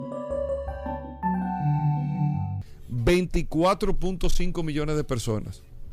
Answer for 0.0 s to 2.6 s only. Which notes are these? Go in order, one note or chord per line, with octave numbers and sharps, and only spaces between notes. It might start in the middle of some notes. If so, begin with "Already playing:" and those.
Already playing: C#3 B3 C#5 B5
B3 D5
C#2 C#5
C#2 C#5
C#2 G5
B3 A5
B3
F#3 A5
G5
B3 F#5
D3
D3
B3
D3
G2